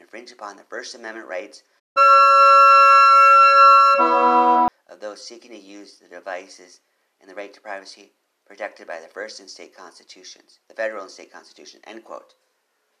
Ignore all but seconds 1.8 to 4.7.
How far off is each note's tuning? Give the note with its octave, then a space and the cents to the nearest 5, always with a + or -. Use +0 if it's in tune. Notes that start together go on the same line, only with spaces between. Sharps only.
C#5 +0 E6 +45
B3 -15 E4 +0